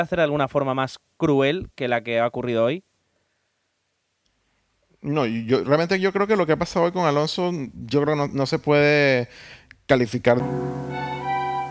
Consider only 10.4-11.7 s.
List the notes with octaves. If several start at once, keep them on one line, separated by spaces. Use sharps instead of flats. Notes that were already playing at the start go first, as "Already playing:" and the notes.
Already playing: D2 C#3 F#3 B3
F#5 A5
G5 B5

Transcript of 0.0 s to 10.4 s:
hacer de alguna forma más cruel que la que ha ocurrido hoy? No, yo realmente yo creo que lo que ha pasado hoy con Alonso, yo creo que no, no se puede calificar